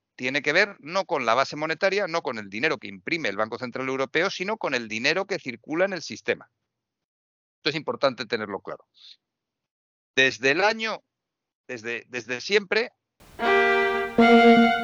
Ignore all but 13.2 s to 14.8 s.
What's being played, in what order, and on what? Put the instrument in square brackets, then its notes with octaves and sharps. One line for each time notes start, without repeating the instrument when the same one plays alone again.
[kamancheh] A#3 G4
[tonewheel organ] A#3 [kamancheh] F5 F#5